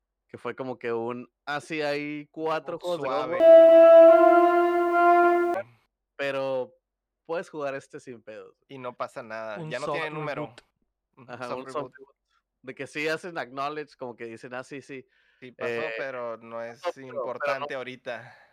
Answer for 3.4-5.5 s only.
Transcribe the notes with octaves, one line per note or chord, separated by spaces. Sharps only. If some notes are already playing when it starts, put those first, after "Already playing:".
Already playing: E4
E4
F4
F4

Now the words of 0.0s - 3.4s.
Que fue como que un. Ah, sí, hay cuatro juegos de God of Suave.